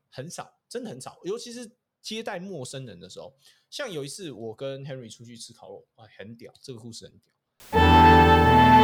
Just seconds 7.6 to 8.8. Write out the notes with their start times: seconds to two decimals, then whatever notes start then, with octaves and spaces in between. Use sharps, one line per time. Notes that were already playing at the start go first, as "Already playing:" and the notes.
7.74 E2 D3 G3 A4
8.42 B2 A3 A4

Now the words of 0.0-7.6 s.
很少，真的很少。尤其是接待陌生人的时候，像有一次我跟 Henry 出去吃烤肉，哎，很屌，这个故事很屌，